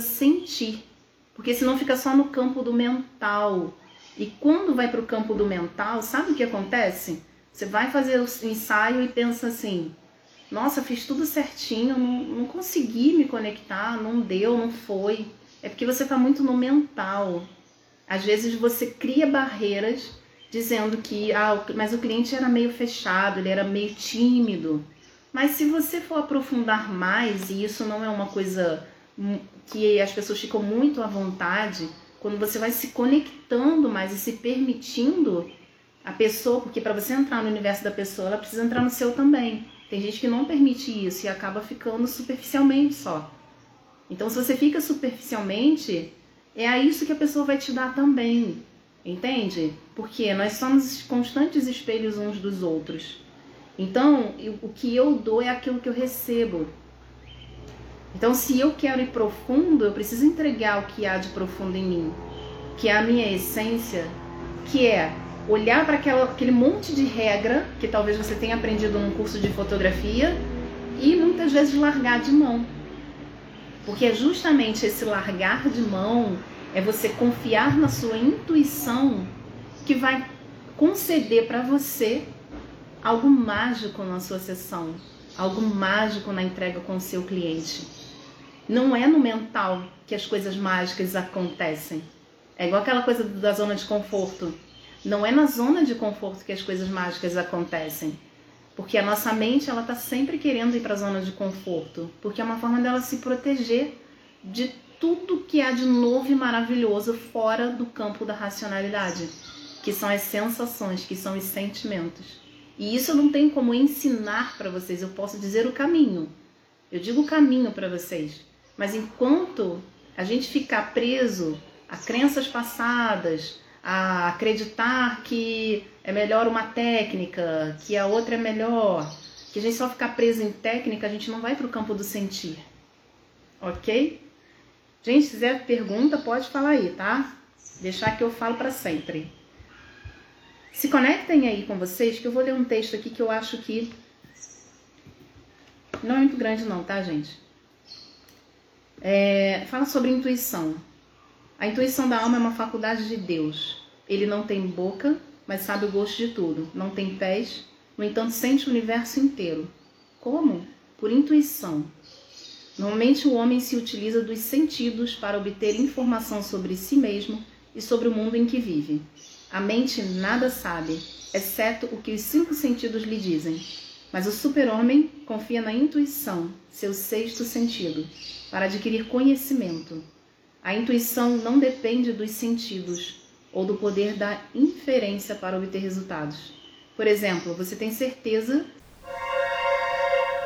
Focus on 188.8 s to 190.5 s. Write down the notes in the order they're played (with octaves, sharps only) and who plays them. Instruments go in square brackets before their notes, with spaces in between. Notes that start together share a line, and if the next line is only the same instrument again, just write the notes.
[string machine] C5 C#5 F5 A#5